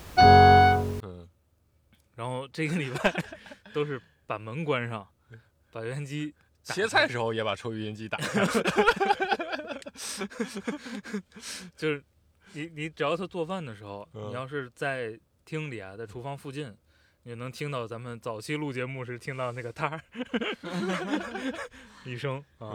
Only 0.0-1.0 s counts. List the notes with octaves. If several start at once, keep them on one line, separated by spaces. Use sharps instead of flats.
F#1 C#3 F#5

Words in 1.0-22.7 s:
嗯然后这个礼拜都是把门关上，把油烟机切开菜时候也把抽油烟机打开。就是你你只要他做饭的时候，嗯你要是在厅里啊，在厨房附近，你就能听到咱们早期录节目时听到那个嗒儿一声啊。